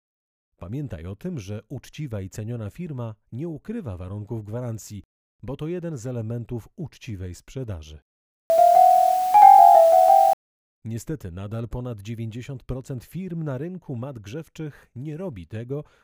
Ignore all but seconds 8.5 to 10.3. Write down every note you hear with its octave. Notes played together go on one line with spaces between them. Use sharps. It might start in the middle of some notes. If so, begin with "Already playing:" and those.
Already playing: E5
F5
F#5
G#5
G5
F5
E5
F#5
G5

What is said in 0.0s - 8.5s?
Pamiętaj o tym, że uczciwa i ceniona firma nie ukrywa warunków gwarancji, bo to jeden z elementów uczciwej sprzedaży.